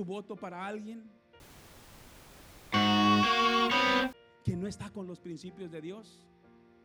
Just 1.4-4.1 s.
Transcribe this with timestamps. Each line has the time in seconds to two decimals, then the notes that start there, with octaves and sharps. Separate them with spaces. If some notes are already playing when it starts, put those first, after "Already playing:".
2.74 G#2 F#4
3.24 A#3
3.71 B3 C4 C#5